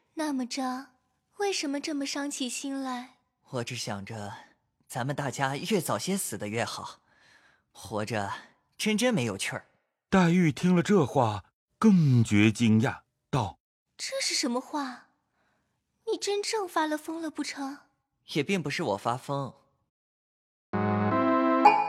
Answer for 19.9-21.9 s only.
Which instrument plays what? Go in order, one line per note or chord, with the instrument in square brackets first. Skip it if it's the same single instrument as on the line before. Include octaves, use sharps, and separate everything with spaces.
[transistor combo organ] G#2 F#3
C4 E4
[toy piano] G#5 A5 B5